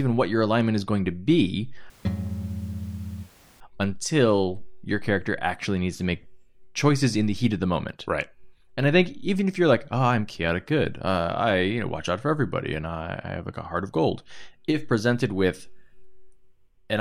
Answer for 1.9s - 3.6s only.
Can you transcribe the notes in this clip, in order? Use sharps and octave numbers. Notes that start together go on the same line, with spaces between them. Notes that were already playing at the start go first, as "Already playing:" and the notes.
F2 G#2 F#3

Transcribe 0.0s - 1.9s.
even what your alignment is going to be